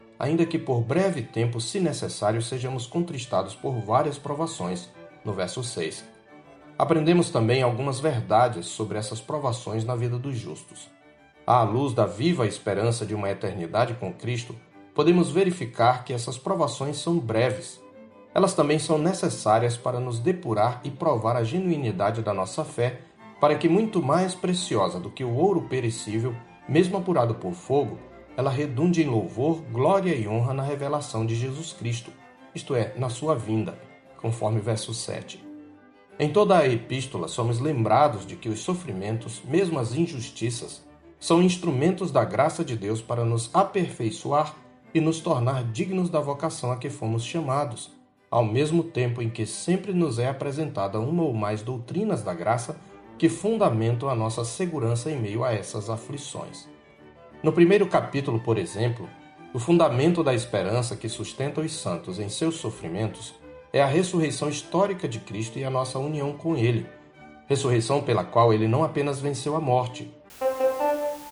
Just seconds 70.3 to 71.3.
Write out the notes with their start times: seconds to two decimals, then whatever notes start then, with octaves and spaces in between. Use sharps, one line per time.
70.41 C4
70.60 C4
70.80 D4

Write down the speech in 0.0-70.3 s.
ainda que por breve tempo, se necessário, sejamos contristados por várias provações, no verso 6. Aprendemos também algumas verdades sobre essas provações na vida dos justos. À luz da viva esperança de uma eternidade com Cristo, podemos verificar que essas provações são breves. Elas também são necessárias para nos depurar e provar a genuinidade da nossa fé, para que, muito mais preciosa do que o ouro perecível, mesmo apurado por fogo, ela redunde em louvor, glória e honra na revelação de Jesus Cristo, isto é, na sua vinda, conforme verso 7. Em toda a epístola somos lembrados de que os sofrimentos, mesmo as injustiças, são instrumentos da graça de Deus para nos aperfeiçoar e nos tornar dignos da vocação a que fomos chamados, ao mesmo tempo em que sempre nos é apresentada uma ou mais doutrinas da graça que fundamentam a nossa segurança em meio a essas aflições. No primeiro capítulo, por exemplo, o fundamento da esperança que sustenta os santos em seus sofrimentos é a ressurreição histórica de Cristo e a nossa união com Ele, ressurreição pela qual ele não apenas venceu a morte,